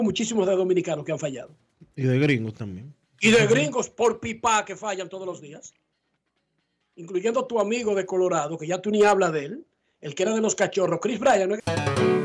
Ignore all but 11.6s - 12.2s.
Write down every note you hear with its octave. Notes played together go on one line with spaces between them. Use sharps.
E3
D3
C#3
B2 D3 F#3 A3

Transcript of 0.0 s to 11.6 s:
muchísimos de dominicanos que han fallado. Y de gringos también. Y de gringos por pipa que fallan todos los días. Incluyendo tu amigo de Colorado, que ya tú ni hablas de él, el que era de los cachorros, Chris Bryan, ¿no es